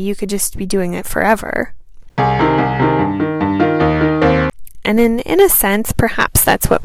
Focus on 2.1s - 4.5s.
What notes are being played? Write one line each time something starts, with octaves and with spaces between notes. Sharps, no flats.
C2 G#4
C3 D#3
C2
C3 D#3
G2
D#3
G2
D#3 F4
D#2 D#4
D#3
D#2 C4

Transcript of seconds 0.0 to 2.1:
you could just be doing it forever.